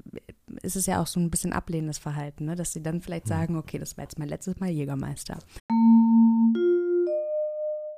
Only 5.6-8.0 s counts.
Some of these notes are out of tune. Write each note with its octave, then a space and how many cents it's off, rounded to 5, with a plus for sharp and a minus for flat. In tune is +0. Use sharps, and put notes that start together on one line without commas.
A#3 -40
F4 +10
D#5 -40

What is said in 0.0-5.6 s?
ist es ja auch so ein bisschen ablehnendes Verhalten, ne? dass sie dann vielleicht hm. sagen, okay, das war jetzt mein letztes Mal Jägermeister.